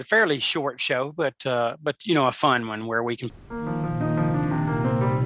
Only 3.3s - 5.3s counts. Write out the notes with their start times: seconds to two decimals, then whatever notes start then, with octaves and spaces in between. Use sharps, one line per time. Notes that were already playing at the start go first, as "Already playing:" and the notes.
3.50 D#3 A#3
3.67 F3
3.83 A#2 F3
4.01 D#4
4.17 C3 F3
4.34 D4
4.51 C3 D#3
4.67 A#3
4.85 C4
5.01 G3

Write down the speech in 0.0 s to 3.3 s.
A fairly short show, but uh, but you know, a fun one where we can